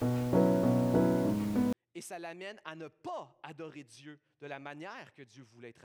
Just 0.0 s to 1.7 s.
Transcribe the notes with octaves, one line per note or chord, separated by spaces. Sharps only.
B2
F#3 C#4 E4 B4
B2
F#3 C#4 E4 B4
G#2
B3